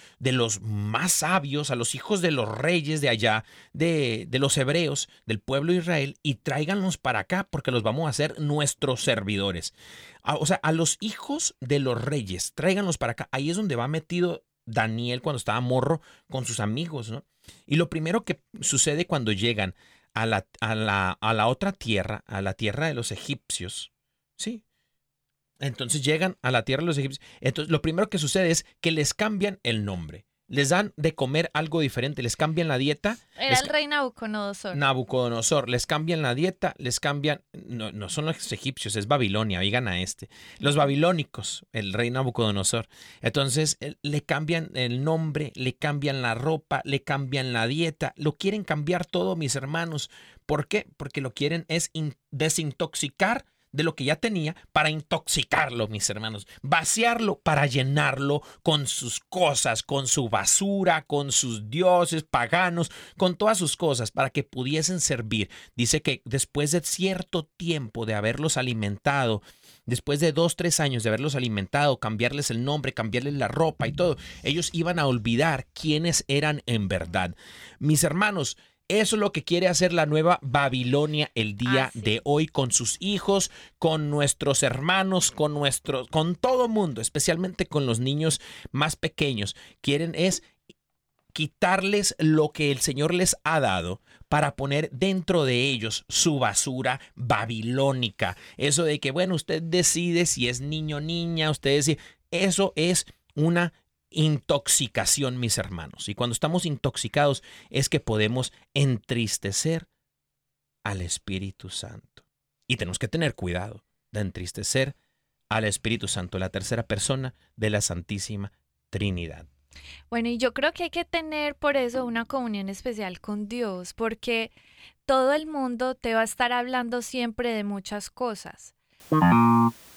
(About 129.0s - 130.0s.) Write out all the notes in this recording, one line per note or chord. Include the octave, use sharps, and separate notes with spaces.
D#3
F2
A#2